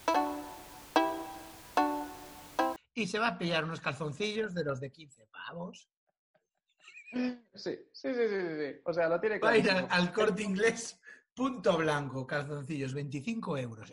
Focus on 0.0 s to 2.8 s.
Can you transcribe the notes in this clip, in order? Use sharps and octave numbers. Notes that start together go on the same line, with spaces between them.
E4
D4 F#4
E4 G4
D4 F#4
C4 E4